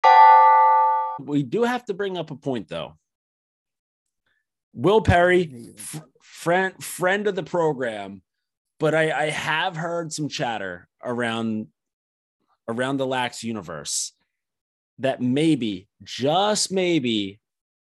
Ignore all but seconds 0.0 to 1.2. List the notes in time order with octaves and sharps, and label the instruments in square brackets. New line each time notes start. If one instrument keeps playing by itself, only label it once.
[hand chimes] C5 F#5 G5 A5 D6 B6